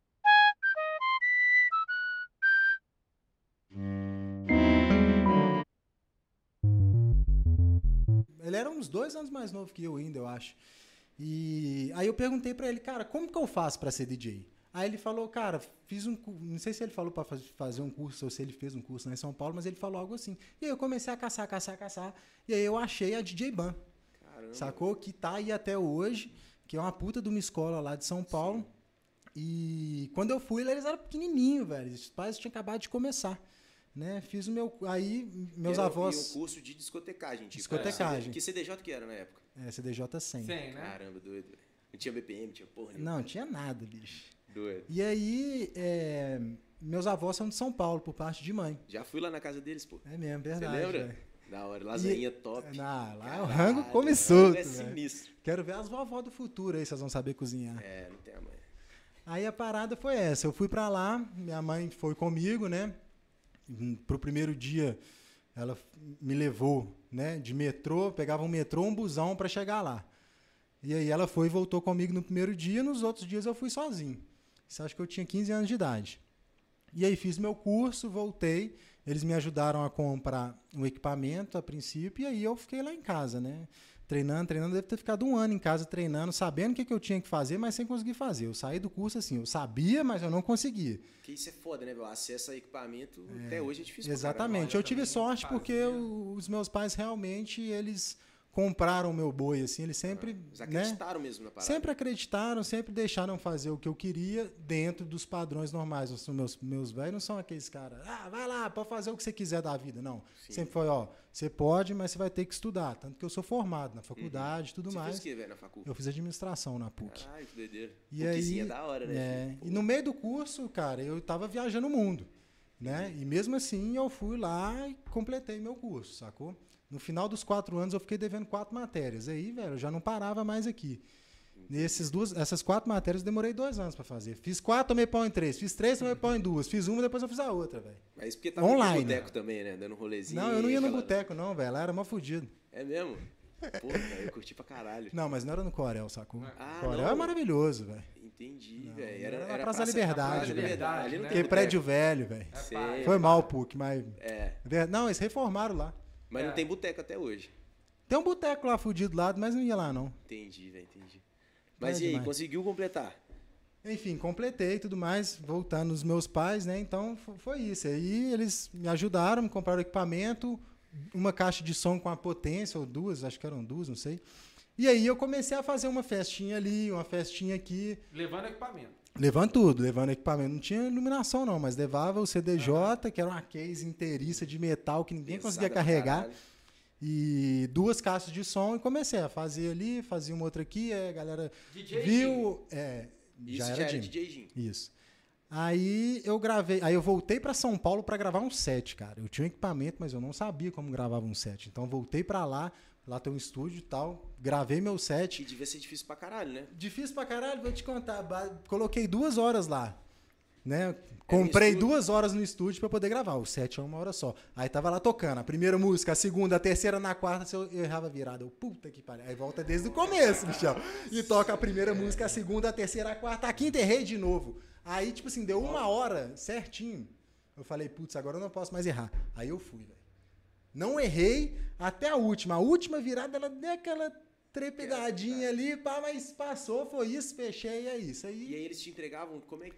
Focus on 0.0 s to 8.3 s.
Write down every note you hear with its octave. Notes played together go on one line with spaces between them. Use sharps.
G#5
G6
D#5
C6
B6
E6
F#6
G6
G2
D#2 F#3 B3 C4 D#4 E4 C7
G3 G#3
D3 D#3 F#3 A#3 B5
G#2
G2
A#2
G1
G1
E2
F2
E1
A2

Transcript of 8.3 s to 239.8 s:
Ele era uns dois anos mais novo que eu ainda, eu acho. E aí eu perguntei pra ele, cara, como que eu faço pra ser DJ? Aí ele falou, cara, fiz um. Não sei se ele falou pra faz- fazer um curso ou se ele fez um curso lá em São Paulo, mas ele falou algo assim. E aí eu comecei a caçar, caçar, caçar. E aí eu achei a DJ Ban. Caramba. Sacou? Que tá aí até hoje, que é uma puta de uma escola lá de São Paulo. E quando eu fui, eles eram pequenininhos, velho. Os pais tinham acabado de começar. Né? Fiz o meu. Aí, meus Era- avós. E um curso de discotecagem, tipo. Discotecagem. Que CDJ que era na época? É, CDJ 100. 100, né? Caramba, doido. Não tinha BPM, não tinha porra nenhuma. Não, tinha nada, bicho. Doido. E aí, é, meus avós são de São Paulo, por parte de mãe. Já fui lá na casa deles, pô. É mesmo, Você verdade. lembra? velho. Da hora. Lasanha top. Ah, lá Caralho, o rango come rango solto, É sinistro. Quero ver as vovó do futuro aí, vocês vão saber cozinhar. É, não tem a mãe. Aí a parada foi essa. Eu fui pra lá, minha mãe foi comigo, né? Pro primeiro dia, ela me levou, né? De metrô, pegava um metrô, um busão pra chegar lá. E aí ela foi e voltou comigo no primeiro dia, nos outros dias eu fui sozinho. Isso acho que eu tinha 15 anos de idade. E aí fiz meu curso, voltei. Eles me ajudaram a comprar um equipamento a princípio, e aí eu fiquei lá em casa, né? Treinando, treinando. Deve ter ficado um ano em casa treinando, sabendo o que, que eu tinha que fazer, mas sem conseguir fazer. Eu saí do curso assim, eu sabia, mas eu não conseguia. Porque isso é foda, né, velho? Acesso a equipamento até hoje é difícil Exatamente. Eu tive sorte porque os meus pais realmente, eles compraram o meu boi, assim, eles sempre, caralho. Eles né? acreditaram mesmo na parada. Sempre acreditaram, sempre deixaram fazer o que eu queria dentro dos padrões normais. Os meus, meus velhos não são aqueles caras, ah, vai lá, pode fazer o que você quiser da vida. Não. Sim. Sempre foi, ó, você pode, mas você vai ter que estudar. Tanto que eu sou formado na faculdade e tudo Uhum. Você mais. fez que, velho, na facu? Eu fiz administração na PUC. Caralho, que doideira. E aí, da hora, né? é, e no meio do curso, cara, eu tava viajando o mundo, né? E mesmo assim eu fui lá e completei meu curso, sacou? No final dos quatro anos eu fiquei devendo quatro matérias. Aí, velho, eu já não parava mais aqui. Nesses duas, essas quatro matérias eu demorei dois anos pra fazer. Fiz quatro, tomei pau em três. Fiz três, tomei pau em duas. Fiz uma, depois eu fiz a outra, velho. Mas porque tava Online. no boteco também, né? Dando um rolezinho. Não, eu não ia no boteco, não, velho. Lá era mó fudido. É mesmo? Porra, cara, eu curti pra caralho. Não, mas não era no Corel, sacou? Ah, Corel não. é maravilhoso, velho. Entendi, velho. era Era, na era Praça da praça- Liberdade, Praça da? Liberdade. Né? prédio velho, velho. É. Foi mal, PUC, mas. É, Não, eles reformaram lá. Mas É. não tem boteco até hoje. Tem um boteco lá fudido do lado, mas não ia lá, não. Entendi, velho, entendi. Mas É e aí, demais. conseguiu completar? Enfim, completei e tudo mais, voltando nos meus pais, né? Então fo- foi isso. Aí eles me ajudaram, me compraram equipamento, uma caixa de som com a potência, ou duas, acho que eram duas, não sei. E aí eu comecei a fazer uma festinha ali, uma festinha aqui, Levando equipamento. Levando tudo, levando equipamento. Não tinha iluminação, não, mas levava o CDJ, que era uma case inteiriça de metal que ninguém Pesada conseguia carregar. caralho. E duas caixas de som e comecei a fazer ali, fazia uma outra aqui, aí a galera DJ viu. É, Isso já já era era Jim. DJ Jim. Isso. Aí eu gravei, aí eu voltei pra São Paulo pra gravar um set, cara. Eu tinha um equipamento, mas eu não sabia como gravava um set. Então voltei pra lá, lá tem um estúdio e tal, gravei meu Que set. devia ser difícil pra caralho, né? Difícil pra caralho, vou te contar. Coloquei duas horas lá. Né? Comprei duas horas no estúdio pra poder gravar. O set é uma hora só. Aí tava lá tocando. A primeira música, a segunda, a terceira, na quarta, se eu eu errava a virada. Eu, puta que pariu. Aí volta desde o começo, bichão. E toca a primeira música, a segunda, a terceira, a quarta, a quinta, errei de novo. Aí, tipo assim, deu uma hora certinho. Eu falei, putz, agora eu não posso mais errar. Aí eu fui, velho. Não errei até a última. A última virada, ela deu aquela trepidadinha ali, pá, mas passou, foi isso, fechei, é isso. E Aí, aí eles te entregavam, como é que.